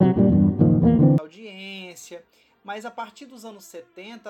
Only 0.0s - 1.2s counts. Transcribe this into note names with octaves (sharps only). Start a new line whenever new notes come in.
C3 D#3 F#3
G2 A#2 G3
E2 G2
F#1 A#2 D#3 F3
E2 F3 A#3
D3 E3 B3 C4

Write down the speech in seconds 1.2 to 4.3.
audiência, mas a partir dos anos 70